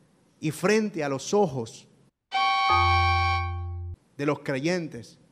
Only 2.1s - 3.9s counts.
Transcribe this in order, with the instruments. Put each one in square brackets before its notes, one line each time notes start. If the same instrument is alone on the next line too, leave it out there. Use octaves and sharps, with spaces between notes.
[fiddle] G5 C#6
[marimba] F2 D#6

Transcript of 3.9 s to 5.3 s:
de los creyentes.